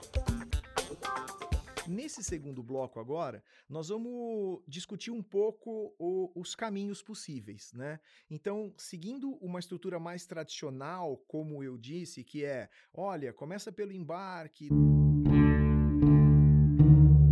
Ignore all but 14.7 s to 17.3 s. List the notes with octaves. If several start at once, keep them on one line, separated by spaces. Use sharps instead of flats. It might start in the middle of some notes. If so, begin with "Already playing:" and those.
Already playing: D2 D3
D2 D3
D2 D3
D2 D3 D#3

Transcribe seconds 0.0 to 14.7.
Nesse segundo bloco agora, nós vamos discutir um pouco o, os caminhos possíveis, né? Então, seguindo uma estrutura mais tradicional, como eu disse, que é, olha, começa pelo embarque,